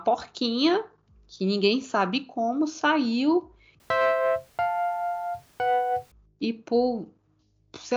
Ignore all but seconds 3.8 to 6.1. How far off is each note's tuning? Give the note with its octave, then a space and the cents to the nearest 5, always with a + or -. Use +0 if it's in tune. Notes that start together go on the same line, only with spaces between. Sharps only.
C5 +0 E5 -5
F5 +5 A5 +0
B4 +5 F#5 +0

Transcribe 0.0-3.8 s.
porquinha que ninguém sabe como saiu